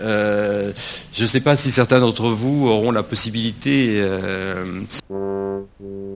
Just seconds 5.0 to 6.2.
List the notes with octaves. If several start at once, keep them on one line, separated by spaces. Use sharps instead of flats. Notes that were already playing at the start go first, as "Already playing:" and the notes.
G2
G2